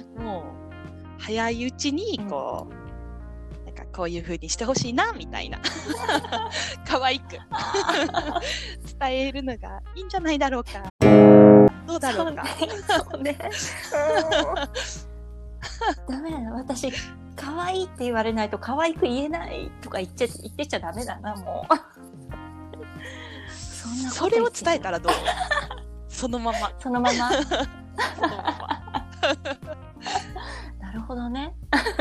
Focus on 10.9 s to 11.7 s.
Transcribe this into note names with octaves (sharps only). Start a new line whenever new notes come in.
G#2 C3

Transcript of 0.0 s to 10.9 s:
もう早いうちにこう、なんかこういう風にしてほしいなみたいな。可愛く。伝えるのがいいんじゃないだろうか。